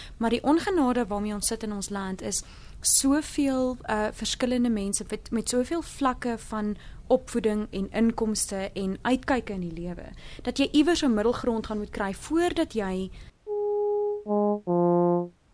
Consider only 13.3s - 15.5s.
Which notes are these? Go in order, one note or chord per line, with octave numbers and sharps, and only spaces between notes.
G#4
G#3
F3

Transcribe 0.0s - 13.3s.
Maar die ongenade waarmee ons sit in ons land is soveel uh verskillende mense met met soveel vlakke van opvoeding en inkomste en uitkyke in die lewe dat jy iewers 'n middelgrond gaan moet kry voordat jy